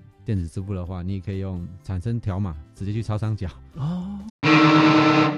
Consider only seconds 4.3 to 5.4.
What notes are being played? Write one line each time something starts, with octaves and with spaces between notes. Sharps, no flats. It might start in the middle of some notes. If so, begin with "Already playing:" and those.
D3 D#3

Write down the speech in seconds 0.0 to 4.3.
电子支付的话，你也可以用产生条码直接去超商缴哦。